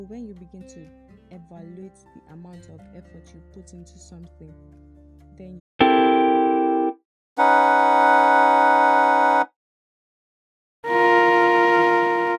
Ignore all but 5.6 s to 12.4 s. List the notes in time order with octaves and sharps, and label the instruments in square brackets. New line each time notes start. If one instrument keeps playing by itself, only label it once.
[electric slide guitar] C4 E4 G4 A4 A#4
[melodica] C#4 D#4 B4 F#5
[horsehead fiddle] F4 A#4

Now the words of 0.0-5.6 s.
when you begin to evaluate the amount of effort you put into something, then